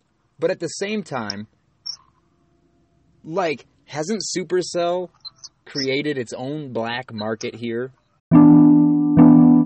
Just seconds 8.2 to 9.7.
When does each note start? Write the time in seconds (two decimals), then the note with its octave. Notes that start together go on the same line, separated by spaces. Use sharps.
8.31 E3 B3 D4
9.17 E3 B3 D4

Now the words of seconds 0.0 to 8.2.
But at the same time, like hasn't Supercell created its own black market here